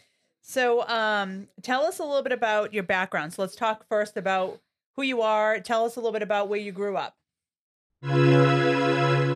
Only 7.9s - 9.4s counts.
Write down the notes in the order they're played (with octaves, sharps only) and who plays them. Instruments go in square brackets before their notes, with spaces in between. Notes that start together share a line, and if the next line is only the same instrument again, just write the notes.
[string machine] C#3 F4 B4 E6 G#6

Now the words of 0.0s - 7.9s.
So, um, tell us a little bit about your background. So, let's talk first about who you are. Tell us a little bit about where you grew up.